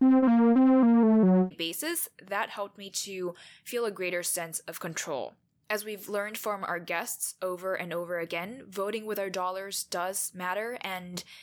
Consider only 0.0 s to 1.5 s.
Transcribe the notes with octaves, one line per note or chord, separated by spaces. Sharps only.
C4
C4
A#3
C4
A#3
A3
F#3